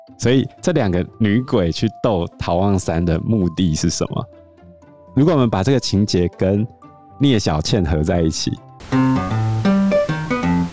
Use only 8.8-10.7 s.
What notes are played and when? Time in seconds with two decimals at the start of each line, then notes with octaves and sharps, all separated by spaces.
8.92 C3
9.16 F#2
9.31 A2
9.65 G3
9.92 D5
10.09 D#3
10.31 B3
10.43 F2